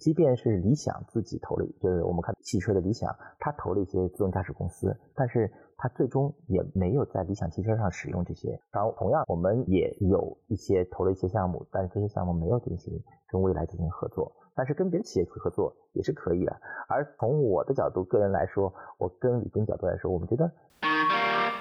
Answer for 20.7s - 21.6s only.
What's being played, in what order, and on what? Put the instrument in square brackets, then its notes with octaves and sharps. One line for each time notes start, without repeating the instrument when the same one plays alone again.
[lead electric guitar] D#3 [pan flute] C#6
[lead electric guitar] G3 A#3
[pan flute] D6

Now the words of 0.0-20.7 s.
即便是理想自己投了，就是我们看汽车的理想，他投了一些自动驾驶公司，但是他最终也没有在理想汽车上使用这些。然后同样，我们也有一些投了一些项目，但是这些项目没有进行跟未来进行合作，但是跟别的企业去合作也是可以的。而从我的角度，个人来说，我跟李斌角度来说，我们觉得